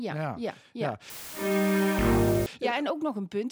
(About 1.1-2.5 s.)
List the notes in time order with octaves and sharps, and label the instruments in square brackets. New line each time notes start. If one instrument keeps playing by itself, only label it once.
[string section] G3 D#4
[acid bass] G#1 [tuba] A#2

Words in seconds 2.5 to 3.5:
ja. en ook nog een punt.